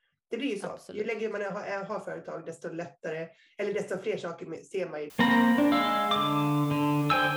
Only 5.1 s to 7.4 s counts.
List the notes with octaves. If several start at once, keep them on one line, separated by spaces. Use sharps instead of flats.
A#3 C4 A#5 B5
D4
G#3 F5 E6
D3 D6
D3
D3 C5 G5 G#5 E6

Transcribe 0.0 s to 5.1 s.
det blir ju så. Absolut. Ju längre man har, har företag desto lättare, eller desto fler saker ser man ju